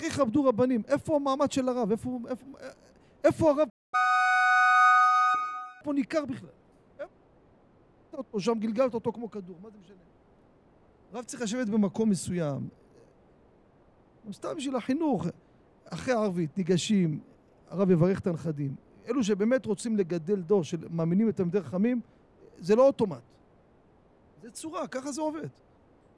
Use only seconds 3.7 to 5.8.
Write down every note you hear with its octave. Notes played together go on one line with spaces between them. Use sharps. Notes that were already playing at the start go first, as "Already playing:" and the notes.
F#5 D#6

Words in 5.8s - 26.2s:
פה ניכר בכלל? אותו, שם גלגלת אותו כמו כדור, מה זה משנה? רב צריך לשבת במקום מסוים, סתם בשביל החינוך. אחרי הערבית ניגשים, הרב יברך את הנכדים. אלו שבאמת רוצים לגדל דור של מאמינים את תלמידי חכמים, זה לא אוטומט. זה צורה, ככה זה עובד.